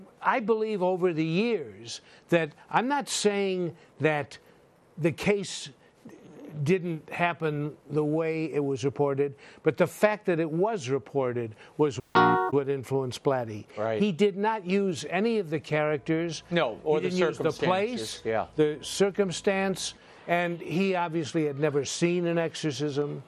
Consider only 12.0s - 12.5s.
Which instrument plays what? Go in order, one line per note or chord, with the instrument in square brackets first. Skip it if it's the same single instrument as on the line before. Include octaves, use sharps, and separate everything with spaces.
[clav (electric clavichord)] A#1 F#4 A#4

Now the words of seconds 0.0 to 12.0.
I believe over the years that I'm not saying that the case didn't happen the way it was reported, but the fact that it was reported was